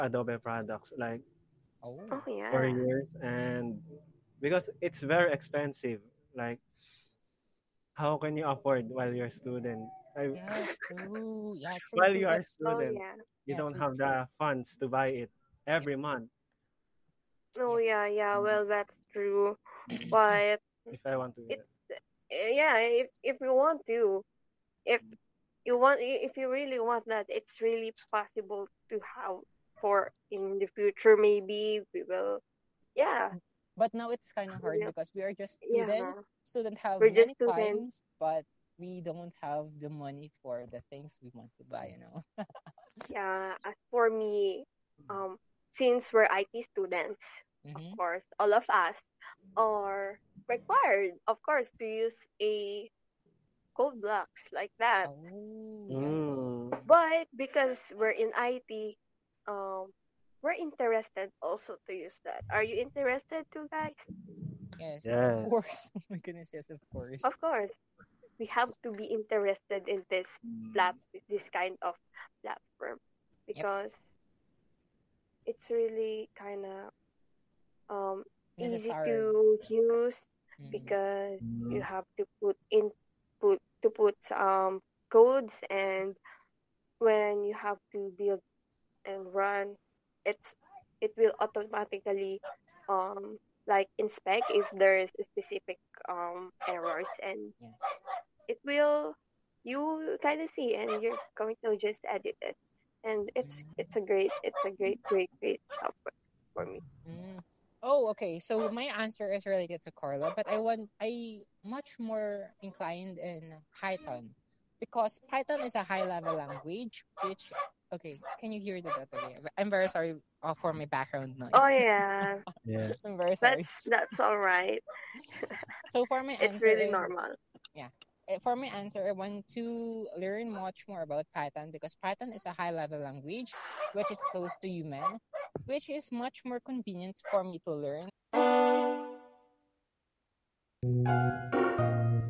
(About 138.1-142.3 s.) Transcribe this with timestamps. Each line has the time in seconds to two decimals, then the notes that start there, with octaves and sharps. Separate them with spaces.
138.33 B3 D4
140.83 B2
141.06 F5 F#5 G#5
141.52 C4 D4 F4 F#4 A#4
141.78 A#2 D#5 F5